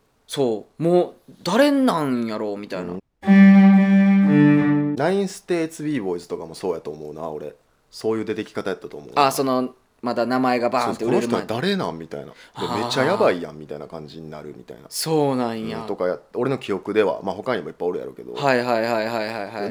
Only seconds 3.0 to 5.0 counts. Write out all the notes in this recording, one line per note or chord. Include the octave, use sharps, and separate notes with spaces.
G3
G3
D3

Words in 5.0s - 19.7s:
ナインステーツ b ボーイズとかもそうやと思うな俺。そういう出てき方やったと思う。なあそのまだ名前がバーンってそうこの人は売れる前誰なんみたいな。でめっちゃやばいやんみたいな感じになるみたいな、そうなんや、うんとかや俺の記憶ではまあ他にもいっぱいおるやろうけど、はいはいはいはいはいはい。